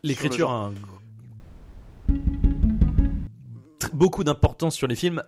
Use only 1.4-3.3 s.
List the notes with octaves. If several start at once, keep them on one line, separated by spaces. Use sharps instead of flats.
C#4
C#4
C#4
A3
B3
C#4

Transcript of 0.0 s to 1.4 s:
L'écriture a un